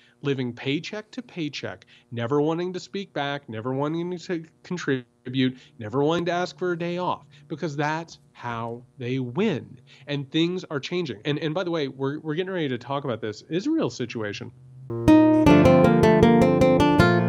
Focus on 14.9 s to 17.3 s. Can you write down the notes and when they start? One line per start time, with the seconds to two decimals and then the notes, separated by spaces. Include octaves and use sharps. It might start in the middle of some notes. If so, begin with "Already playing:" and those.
Already playing: A#2
15.08 D#4
15.46 G2 D3 F3 A3 D4
15.65 C4
15.84 A#3
16.03 A3
16.23 A#3
16.42 C4
16.61 C4
16.80 D4
16.98 A#2 F3 A3 F4